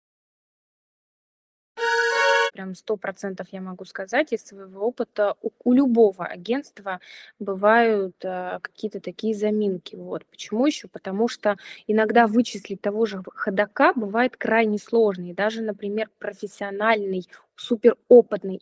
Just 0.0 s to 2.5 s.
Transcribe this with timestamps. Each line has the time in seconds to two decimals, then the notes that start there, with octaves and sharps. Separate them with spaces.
1.76 A#4 F#6 G#6
2.12 A#4 C#5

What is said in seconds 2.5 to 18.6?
прям сто процентов я могу сказать из своего опыта, у, у любого агентства бывают а, какие-то такие заминки. Вот. Почему еще? Потому что иногда вычислить того же ходока бывает крайне сложно. И даже, например, профессиональный суперопытный